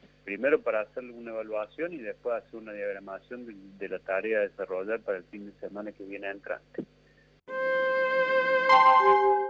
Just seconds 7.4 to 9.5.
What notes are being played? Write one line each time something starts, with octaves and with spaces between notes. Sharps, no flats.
C5
G5 A5 C6
G4 G#5